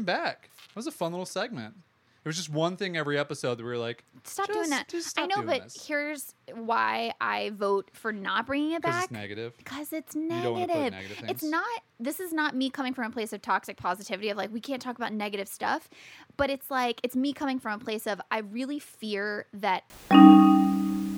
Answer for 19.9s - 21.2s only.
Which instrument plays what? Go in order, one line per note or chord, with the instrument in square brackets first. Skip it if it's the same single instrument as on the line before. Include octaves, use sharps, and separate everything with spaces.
[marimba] G3 C#4 D#4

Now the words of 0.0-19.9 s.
back. It was a fun little segment. It was just one thing every episode that we were like, Stop doing that. just I know, but this. here's why I vote for not bringing it back. it's negative. Because it's negative. negative It's not. This is not me coming from a place of toxic positivity of like we can't talk about negative stuff, but it's like it's me coming from a place of I really fear that